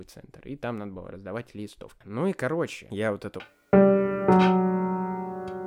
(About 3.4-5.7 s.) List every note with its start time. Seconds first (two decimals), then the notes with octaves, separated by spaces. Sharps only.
3.73 G3
4.28 F#3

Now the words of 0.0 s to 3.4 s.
центр, и там надо было раздавать листовки. Ну и, короче, я вот это